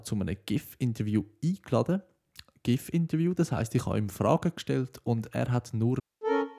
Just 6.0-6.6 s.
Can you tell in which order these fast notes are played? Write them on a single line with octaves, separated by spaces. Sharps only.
A4 A#4 C#4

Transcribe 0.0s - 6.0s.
zu einem GIF-Interview eingeladen. GIF-Interview, das heißt, ich habe ihm Fragen gestellt und er hat nur